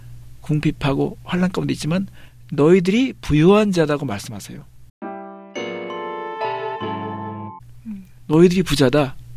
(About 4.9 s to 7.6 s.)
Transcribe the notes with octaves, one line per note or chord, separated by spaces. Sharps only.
G3 E4 G4
F#3 A#3 B3 F4 G#4 D5 C#7
A4 C6
G4 D5 E5 G#5 A5 B5
G#2 C#3 F#3 E4 C6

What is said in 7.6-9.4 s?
음. 너희들이 부자다.